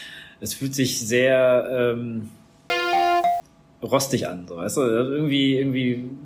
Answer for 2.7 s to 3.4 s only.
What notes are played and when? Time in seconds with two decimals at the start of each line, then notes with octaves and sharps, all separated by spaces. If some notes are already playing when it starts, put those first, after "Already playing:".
Already playing: F4 B4
2.93 G5
3.24 F5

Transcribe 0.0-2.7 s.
es fühlt sich sehr ähm,